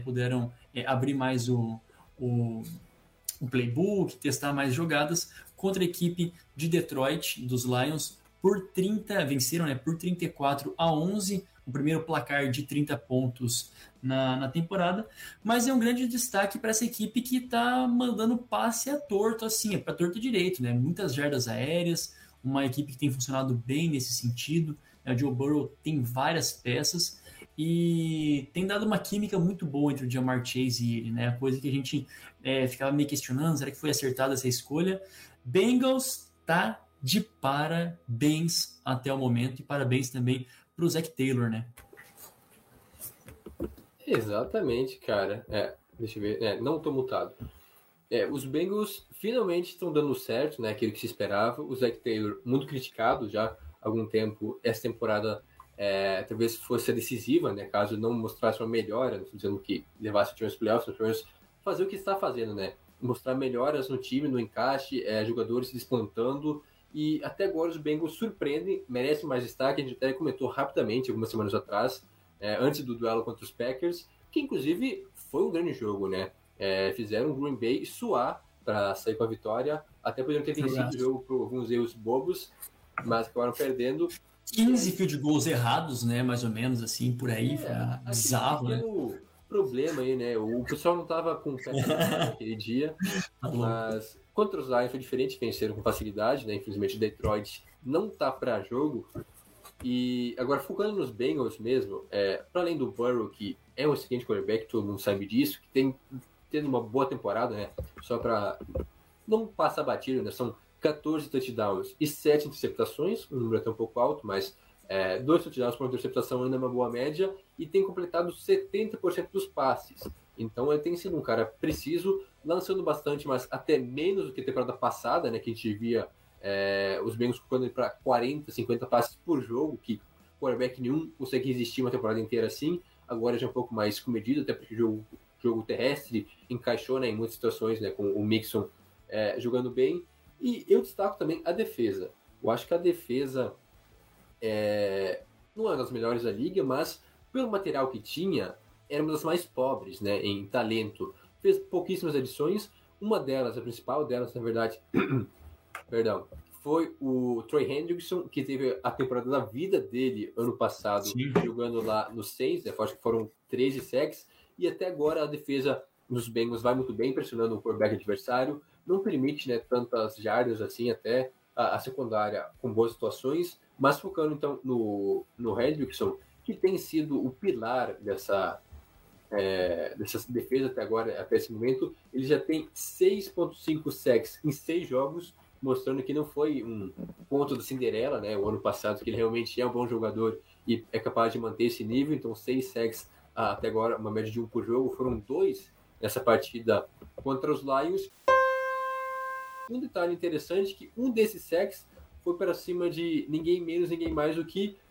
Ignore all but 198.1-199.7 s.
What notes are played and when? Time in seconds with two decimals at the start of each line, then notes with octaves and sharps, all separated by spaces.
198.28 C5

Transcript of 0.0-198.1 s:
puderam é, abrir mais o, o, o, playbook, testar mais jogadas contra a equipe de Detroit, dos Lions, por 30, venceram né, por 34 a 11. o primeiro placar de 30 pontos na, na temporada, mas é um grande destaque para essa equipe que está mandando passe a torto, assim, é para torto direito, né? Muitas jardas aéreas, uma equipe que tem funcionado bem nesse sentido. Né? O Joe Burrow tem várias peças e tem dado uma química muito boa entre o Jamar Chase e ele, né? Coisa que a gente é, ficava meio questionando, será que foi acertada essa escolha? Bengals tá de parabéns até o momento e parabéns também para o Zach Taylor, né? Exatamente, cara. É, deixa eu ver. É, não tô mutado. É, os Bengals finalmente estão dando certo, né? Aquilo que se esperava. O Zach Taylor, muito criticado já há algum tempo, essa temporada é, talvez fosse a decisiva, né? Caso não mostrasse uma melhora, dizendo que levasse o time aos playoffs, mas pelo fazer o que está fazendo, né? Mostrar melhoras no time, no encaixe, é, jogadores se despontando. E até agora os Bengals surpreendem, merecem mais destaque. A gente até comentou rapidamente algumas semanas atrás, é, antes do duelo contra os Packers, que inclusive foi um grande jogo, né? É, fizeram o Green Bay suar para sair com a vitória. Até poderiam ter vencido o jogo por alguns erros bobos, mas acabaram perdendo. 15 field goals errados, né? Mais ou menos assim, por aí. É, bizarro, né? problema aí, né? O pessoal não tava com pé naquele dia, Tá mas contra os Lions foi diferente, venceram com facilidade, né? Infelizmente Detroit não tá para jogo. E agora focando nos Bengals mesmo, é, para além do Burrow, que é um excelente quarterback, todo mundo sabe disso, que tem tendo uma boa temporada, né? Só para não passar batido, né? São 14 touchdowns e 7 interceptações, um número até um pouco alto, mas é, dois touchdowns por interceptação ainda é uma boa média e tem completado 70% dos passes. Então ele tem sido um cara preciso, lançando bastante, mas até menos do que a temporada passada, né? Que a gente via é, os Bengals colocando para 40, 50 passes por jogo, que quarterback nenhum consegue resistir uma temporada inteira assim. Agora já é um pouco mais comedido, até porque o jogo, jogo terrestre encaixou né, em muitas situações, né, com o Mixon é, jogando bem. E eu destaco também a defesa. Eu acho que a defesa é, não é das melhores da liga, mas pelo material que tinha, era uma das mais pobres né, em talento. Fez pouquíssimas edições, uma delas, a principal delas, na verdade, perdão, foi o Troy Hendrickson, que teve a temporada da vida dele ano passado, Sim. jogando lá no Saints, né, acho que foram 13 sacks, e até agora a defesa dos Bengals vai muito bem, pressionando o quarterback adversário, não permite né, tantas jardas assim, até a, a secundária com boas situações, mas focando então no, no Hendrickson, que tem sido o pilar dessa, é, dessa defesa até agora, até esse momento, ele já tem 6.5 sacks em seis jogos, mostrando que não foi um ponto da Cinderela, né? O ano passado, que ele realmente é um bom jogador e é capaz de manter esse nível. Então, seis sacks até agora, uma média de um por jogo, foram dois nessa partida contra os Lions.